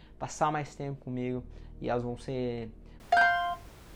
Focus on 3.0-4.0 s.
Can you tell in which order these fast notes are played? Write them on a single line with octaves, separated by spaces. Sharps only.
F5 G6 C6